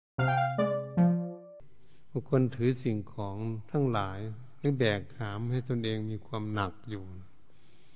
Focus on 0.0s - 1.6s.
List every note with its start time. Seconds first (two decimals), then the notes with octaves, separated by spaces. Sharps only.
0.18 C3 F5
0.28 G5
0.37 F5
0.58 G#3 D5
0.97 F3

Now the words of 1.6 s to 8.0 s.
บุคคลถือสิ่งของทั้งหลายให้แบกหามให้ตนเองมีความหนักอยู่